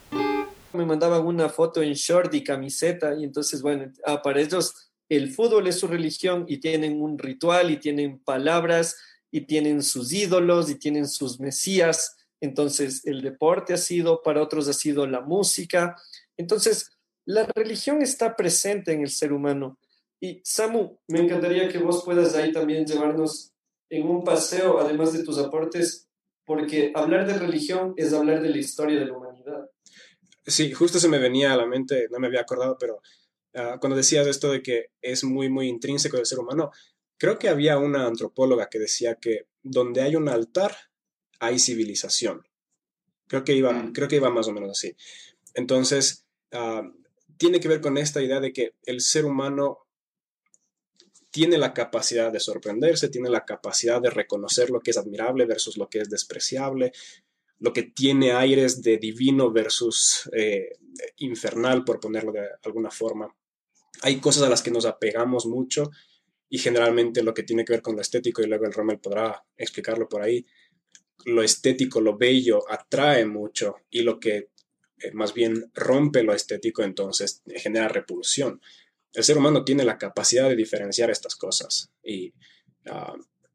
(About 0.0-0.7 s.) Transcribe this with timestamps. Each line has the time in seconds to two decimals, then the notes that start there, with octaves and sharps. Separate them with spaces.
0.12 D4
0.15 G4
0.18 G#4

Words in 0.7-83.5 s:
me mandaban una foto en short y camiseta y entonces, bueno, ah, para ellos el fútbol es su religión y tienen un ritual y tienen palabras y tienen sus ídolos y tienen sus mesías. Entonces, el deporte ha sido, para otros ha sido la música. Entonces, la religión está presente en el ser humano. Y Samu, me encantaría que vos puedas ahí también llevarnos en un paseo, además de tus aportes, porque hablar de religión es hablar de la historia de la humanidad. Sí, justo se me venía a la mente, no me había acordado, pero uh, cuando decías esto de que es muy, muy intrínseco del ser humano, creo que había una antropóloga que decía que donde hay un altar, hay civilización. Creo que iba, mm. creo que iba más o menos así. Entonces, uh, tiene que ver con esta idea de que el ser humano tiene la capacidad de sorprenderse, tiene la capacidad de reconocer lo que es admirable versus lo que es despreciable, lo que tiene aires de divino versus eh, infernal, por ponerlo de alguna forma. Hay cosas a las que nos apegamos mucho y generalmente lo que tiene que ver con lo estético, y luego el Rommel podrá explicarlo por ahí, lo estético, lo bello, atrae mucho y lo que eh, más bien rompe lo estético, entonces genera repulsión. El ser humano tiene la capacidad de diferenciar estas cosas y uh,